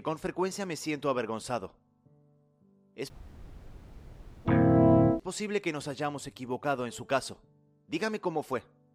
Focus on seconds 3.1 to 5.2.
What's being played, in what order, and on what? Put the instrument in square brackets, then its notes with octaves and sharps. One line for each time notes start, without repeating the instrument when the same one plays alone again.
[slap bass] D#1 F#2 [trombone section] A#3 C4 E4